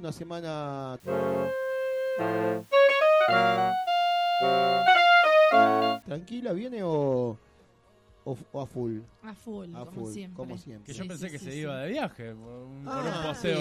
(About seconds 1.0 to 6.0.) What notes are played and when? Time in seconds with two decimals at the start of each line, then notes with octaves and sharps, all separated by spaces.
1.06 F#2 C#3 A3 C#4 C5
2.17 A2 F3 A3
2.73 C#5
2.89 C#5
3.01 D#5
3.20 F#5
3.28 A#2 F#3 A#3 F5
3.56 F#5
3.85 F5
4.40 C3 F#3 C4
4.87 F#5
4.95 F5
5.24 D#5
5.51 A2 A3 C#4 F5
5.66 F#5
5.79 F5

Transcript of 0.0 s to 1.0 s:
una semana